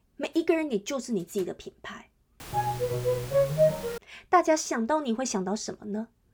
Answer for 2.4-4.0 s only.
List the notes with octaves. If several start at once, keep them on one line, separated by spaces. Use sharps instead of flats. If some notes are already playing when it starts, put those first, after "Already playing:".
B2 G#5
B4
B2
B4
C#3 C#5
D#3
D#5
F#3
A#4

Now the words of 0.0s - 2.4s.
每一个人你就是你自己的品牌，